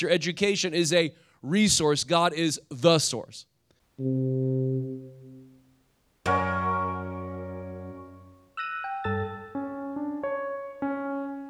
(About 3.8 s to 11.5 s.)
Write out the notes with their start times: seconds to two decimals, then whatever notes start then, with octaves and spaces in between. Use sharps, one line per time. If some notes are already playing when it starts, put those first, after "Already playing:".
4.00 C3
6.26 F#2 C#4 A#4 D5
8.57 E6 F#6 A#6 D#7
8.84 G5
9.04 G2 A4 E6 A6
9.55 C#4
9.96 D4
10.23 C#5
10.82 C#4